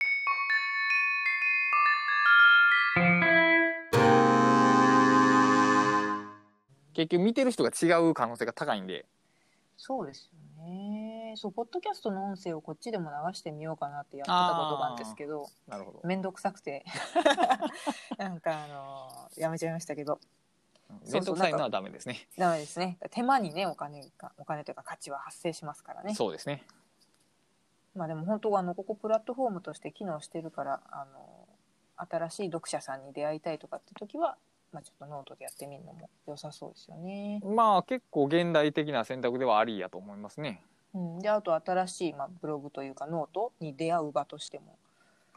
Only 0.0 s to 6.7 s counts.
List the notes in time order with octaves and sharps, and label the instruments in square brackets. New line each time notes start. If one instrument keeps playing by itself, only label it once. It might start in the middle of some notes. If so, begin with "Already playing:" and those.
[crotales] C#7
C#6
A6
D#7
C7
D#7
D6
A6
G#6
F6
F6
B6
[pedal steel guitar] F3
E4
[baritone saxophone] G#2 [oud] C3 A#3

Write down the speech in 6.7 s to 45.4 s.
結局見てる人が違う可能性が高いんで。そうですよね。そうポッドキャストの音声をこっちでも流してみようかなってやってたことなんですけどなるほど。めんどくさくて。なんかあのやめちゃいましたけど面倒くさいのはダメですね。ダメですね手間にねお金がお金というか価値は発生しますからねそうですね。まあでも本当はあのここプラットフォームとして機能してるからあの新しい読者さんに出会いたいとかって時は、まあ、ちょっとノートでやってみるのも良さそうですよね。まあ結構現代的な選択ではありやと思いますね。うん、であと新しい、まあ、ブログというかノートに出会う場としても